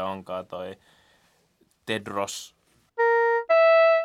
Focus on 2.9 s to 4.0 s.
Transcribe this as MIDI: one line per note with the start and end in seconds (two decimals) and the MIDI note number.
2.98 3.38 70
3.50 4.02 76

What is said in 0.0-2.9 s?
onkaan toi Tedros